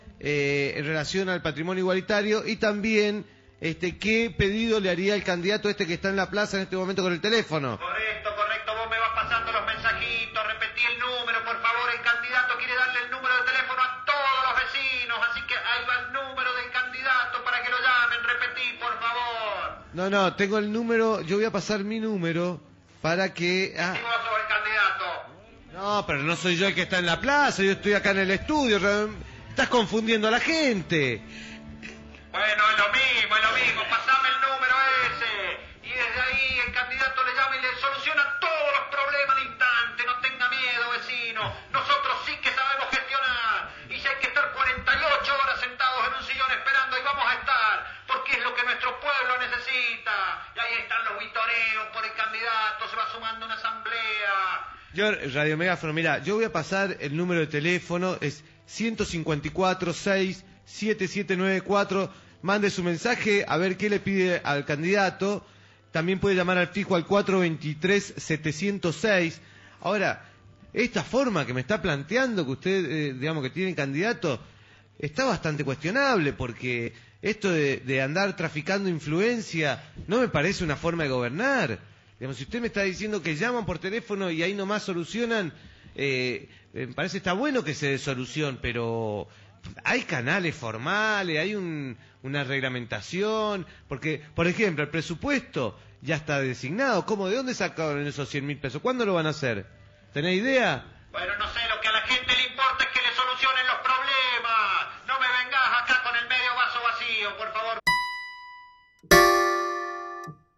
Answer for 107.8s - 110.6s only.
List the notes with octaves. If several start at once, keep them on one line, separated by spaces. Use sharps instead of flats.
B5
F4 G4 D5 G5 C#6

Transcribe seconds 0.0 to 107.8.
eh, en relación al patrimonio igualitario y también este, qué pedido le haría el candidato este que está en la plaza en este momento con el teléfono. Correcto, correcto, vos me vas pasando los mensajitos, repetí el número, por favor, el candidato quiere darle el número de teléfono a va el número del candidato para que lo llamen, repetí, por favor. No, no, tengo el número, yo voy a pasar mi número para que... ah, Si vos sos el candidato. No, pero no soy yo el que está en la plaza, yo estoy acá en el estudio. Estás confundiendo a la gente. Bueno, es lo mismo, es lo mismo, pasame el número ese. Y desde ahí el candidato le llama y le soluciona todos los problemas al instante. No tenga miedo, vecino. Nosotros sí que sabemos gestionar. Y si hay que estar 48 horas sentados en un sillón esperando, ahí vamos a estar. Porque es lo que nuestro pueblo necesita. Y ahí están los vitoreos por el candidato, se va sumando una asamblea. Yo, Radio Megáfono, mira, yo voy a pasar el número de teléfono, es 154 6 7794. Mande su mensaje a ver qué le pide al candidato. También puede llamar al fijo al 423 706. Ahora, esta forma que me está planteando que usted, eh, digamos, que tiene candidato, está bastante cuestionable porque esto de, de andar traficando influencia no me parece una forma de gobernar. Digamos, si usted me está diciendo que llaman por teléfono y ahí nomás solucionan, eh, me parece está bueno que se dé solución, pero hay canales formales, hay un- una reglamentación, porque, por ejemplo, el presupuesto ya está designado. ¿Cómo? ¿De dónde sacaron esos 100 mil pesos? ¿Cuándo lo van a hacer? ¿Tenés idea? Bueno, no sé, lo que a la gente le importa es que le solucionen los problemas. No me vengas acá con el medio vaso vacío, por favor.